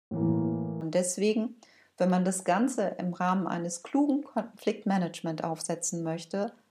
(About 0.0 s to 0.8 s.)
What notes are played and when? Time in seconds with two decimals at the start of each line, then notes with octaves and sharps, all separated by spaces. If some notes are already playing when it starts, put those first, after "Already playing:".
0.11 A2 E3 A#3